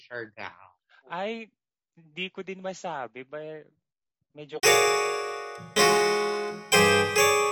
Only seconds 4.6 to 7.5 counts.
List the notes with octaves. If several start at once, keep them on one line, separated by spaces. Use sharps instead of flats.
F#4 G#4 A#4 C#5 D5 F5
G#3 C#4 F4 F#4
G2 G4 G#4 C5 G5
G#4 C#5 D5